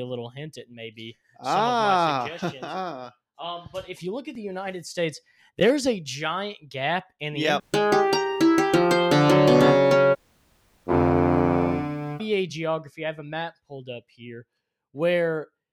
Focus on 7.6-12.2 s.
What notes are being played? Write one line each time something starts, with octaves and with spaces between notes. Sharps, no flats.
G#3
G4
A#5
E4
G4
F3
C5
D3
F#3
B2
C#3
C#4
F1 F2 D3 F4 B5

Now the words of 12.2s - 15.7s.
NBA geography. I have a map pulled up here where